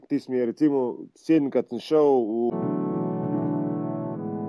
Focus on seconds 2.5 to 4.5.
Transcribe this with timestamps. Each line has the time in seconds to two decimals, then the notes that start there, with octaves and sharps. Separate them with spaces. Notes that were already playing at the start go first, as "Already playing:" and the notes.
Already playing: B2 E3 F#3 A3
2.62 D3
2.92 E3
3.23 D3
3.33 E3
3.42 D3
4.15 A2 G#3 B3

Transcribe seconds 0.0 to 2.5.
Ti si mi je, recimo, sedemkrat sem šel